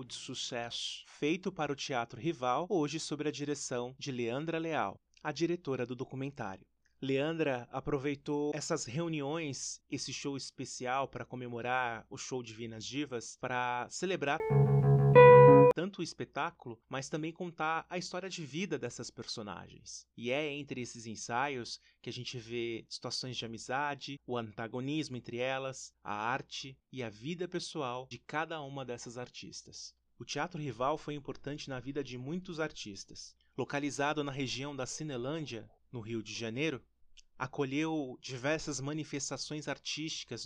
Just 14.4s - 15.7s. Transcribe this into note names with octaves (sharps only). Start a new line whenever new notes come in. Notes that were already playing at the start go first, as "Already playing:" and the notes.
Already playing: A4
C#2
C#2
C#2
C#2
C#2 B4
C#2
C#3